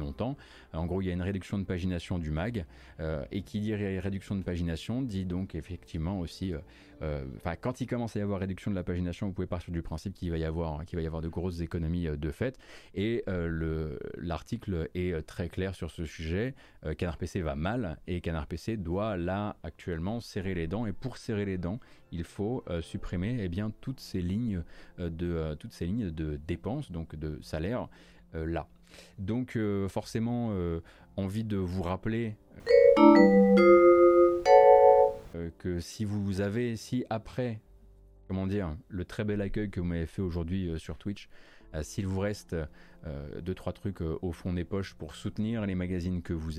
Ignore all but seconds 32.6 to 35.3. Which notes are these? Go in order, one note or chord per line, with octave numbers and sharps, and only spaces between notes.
A#4 B4 C#5
A3 D4 E4 D5 A#5
G3 B4
F4 C5 D#6
A4 B4 C#5 F#5 A5